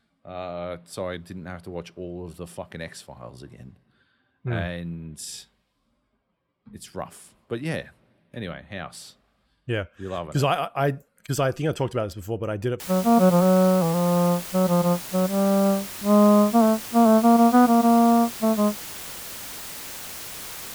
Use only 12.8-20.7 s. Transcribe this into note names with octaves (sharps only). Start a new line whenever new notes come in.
F#3
A#3
F#3
F3
F#3
E3
F3
F#3
F3
F3
F#3
G3
G#3
A#3
A3
A#3
A3
A#3
A#3
B3
A#3
A#3
A3
G#3